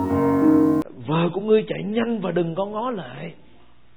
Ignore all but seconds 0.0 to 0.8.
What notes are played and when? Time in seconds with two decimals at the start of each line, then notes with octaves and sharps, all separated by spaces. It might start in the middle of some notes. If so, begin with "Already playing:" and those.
Already playing: F#2 A#5
0.10 F#1
0.42 D#3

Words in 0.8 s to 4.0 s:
Vợ của ngươi chạy nhanh và đừng có ngó lại.